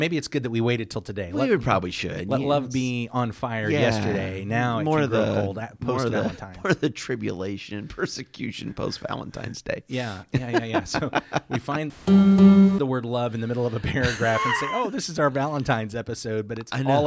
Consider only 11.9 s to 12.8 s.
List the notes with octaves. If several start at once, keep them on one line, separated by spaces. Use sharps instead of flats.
G3
G3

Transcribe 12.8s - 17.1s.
the word love in the middle of a paragraph and say, "Oh, this is our Valentine's episode," but it's all